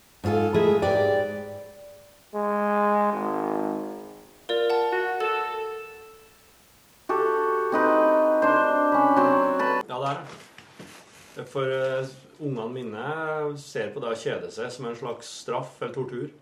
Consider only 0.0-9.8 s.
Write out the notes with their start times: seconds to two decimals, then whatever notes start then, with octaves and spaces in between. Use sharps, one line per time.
0.24 G#2 C4 F4 A4 G#5
0.54 G#3 A3 E4 G#4 A#4 E5
0.82 G#2 G4 B4 D5 G5
2.35 G#3
3.13 G#1
4.49 F4 A#4 D5
4.70 F#5 A5
4.92 F#4
5.20 A4 E7
7.09 F#4 G4 A4
7.72 C4 D#4 B4
8.42 D4 C5
8.92 C#4 B5
9.16 F#3 C4
9.59 B4 A5